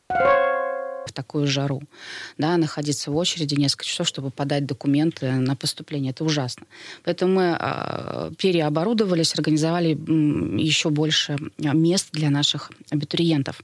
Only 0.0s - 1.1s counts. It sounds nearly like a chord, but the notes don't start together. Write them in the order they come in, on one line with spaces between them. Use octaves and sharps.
F#5 F5 C5 C#5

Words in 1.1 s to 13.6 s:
в такую жару, да, находиться в очереди несколько часов, чтобы подать документы на поступление. Это ужасно. Поэтому мы а, переоборудовались, организовали еще больше мест для наших абитуриентов.